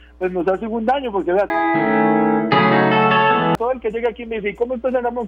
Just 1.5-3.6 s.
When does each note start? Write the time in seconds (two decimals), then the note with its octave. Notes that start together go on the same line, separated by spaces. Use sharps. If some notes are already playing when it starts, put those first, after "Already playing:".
Already playing: E4 G#4
1.74 D#3 A3 C#4
2.52 C#3 F#3 A3 C#4 E4 G#4
2.72 D#4 F#4
2.91 F#4 A4
3.11 A4 C#5
3.31 E3 G#3 B3